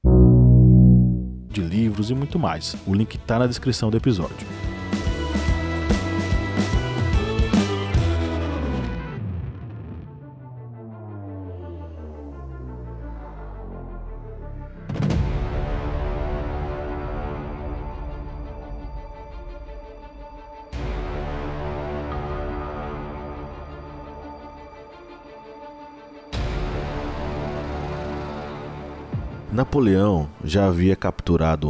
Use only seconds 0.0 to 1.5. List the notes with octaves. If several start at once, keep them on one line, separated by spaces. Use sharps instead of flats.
B1